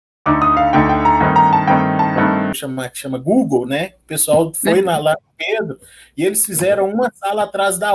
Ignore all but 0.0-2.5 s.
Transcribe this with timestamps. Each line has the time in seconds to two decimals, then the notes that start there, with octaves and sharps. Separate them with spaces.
0.26 D2 D3 A3 D#4 D6
0.42 D#6
0.57 F5
0.73 D2 D3 A3 D#4 G5
0.89 G5
1.05 A#5
1.21 G2 D#3 A3 C4 D#4
1.36 A#5
1.53 A5
1.67 G2 D#3 A3 C4 D#4 G5
1.99 A5
2.15 G2 D#3 A3 C4 D#4